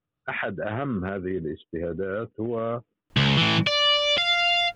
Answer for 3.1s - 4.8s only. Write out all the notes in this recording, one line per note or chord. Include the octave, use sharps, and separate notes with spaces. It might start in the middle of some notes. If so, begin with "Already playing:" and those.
C#2
A2 E3
D5
F5